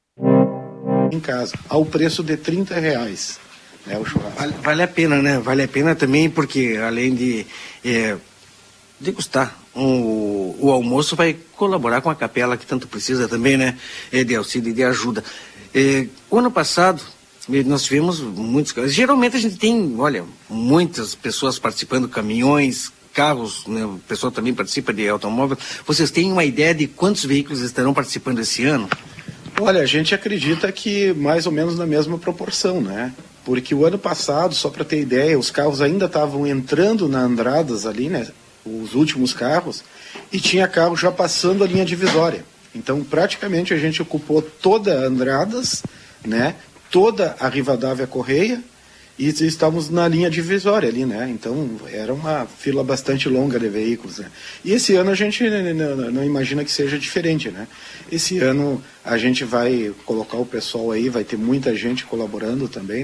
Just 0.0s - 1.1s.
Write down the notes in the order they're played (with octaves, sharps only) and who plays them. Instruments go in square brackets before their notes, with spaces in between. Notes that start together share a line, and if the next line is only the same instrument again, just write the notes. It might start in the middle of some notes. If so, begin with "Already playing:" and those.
[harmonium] C3 D#3 G3 C4
C3 D#3 G3 C4